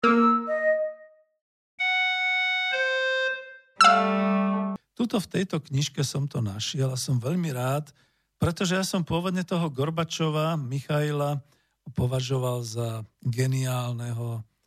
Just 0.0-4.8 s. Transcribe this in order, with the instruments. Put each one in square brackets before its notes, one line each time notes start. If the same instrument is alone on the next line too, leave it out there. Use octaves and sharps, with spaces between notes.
[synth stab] A#3 [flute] E6
[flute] D#5
[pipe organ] F#5
C5
[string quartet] G3 A3 [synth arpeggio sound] F5 E6